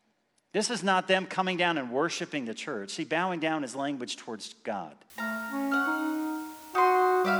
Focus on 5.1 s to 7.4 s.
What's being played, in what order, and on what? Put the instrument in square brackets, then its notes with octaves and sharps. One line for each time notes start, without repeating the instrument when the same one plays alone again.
[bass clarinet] A3 [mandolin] F5 A#5
[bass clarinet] C#4
[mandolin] F#5 F6
[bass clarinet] D#4
[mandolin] D#4 C6 [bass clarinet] F#4
[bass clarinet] G3 [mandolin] D5 E5 F5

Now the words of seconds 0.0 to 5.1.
This is not them coming down and worshiping the church. See, bowing down is language towards God.